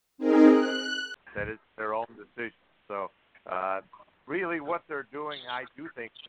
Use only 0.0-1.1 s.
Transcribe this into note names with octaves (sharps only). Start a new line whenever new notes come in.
C4 D#4 G#4 A#4
F#6